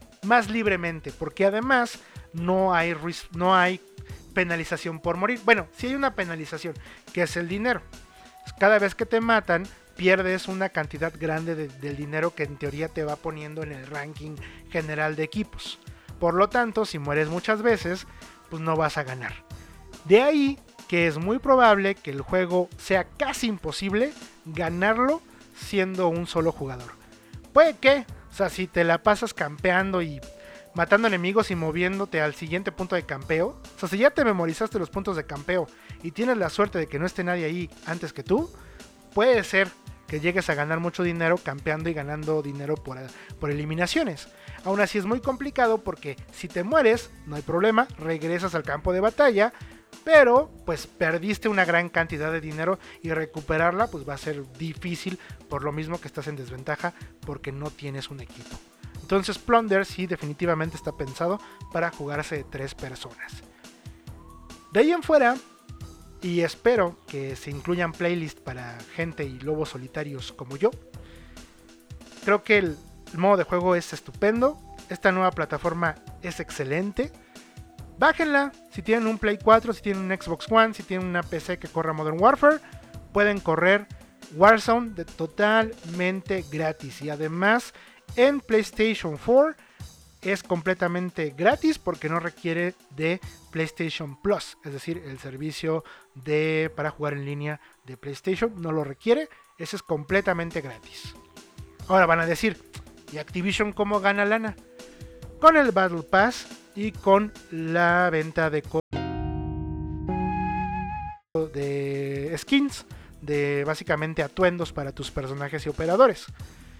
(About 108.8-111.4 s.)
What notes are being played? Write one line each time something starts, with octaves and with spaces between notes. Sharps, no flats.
F2 C3 D#4 F#4 F5
G#1 D2
F#3 G#5